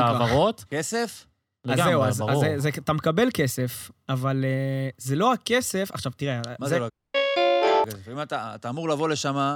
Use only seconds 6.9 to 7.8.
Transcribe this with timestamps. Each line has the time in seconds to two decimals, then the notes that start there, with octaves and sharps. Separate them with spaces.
7.14 C#5
7.36 F4 C#5
7.63 E4 G4 A4 D5 A5